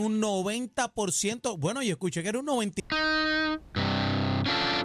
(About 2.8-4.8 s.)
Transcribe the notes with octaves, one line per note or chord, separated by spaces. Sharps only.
D#4
G2 C3
C#4 D4 F4 A4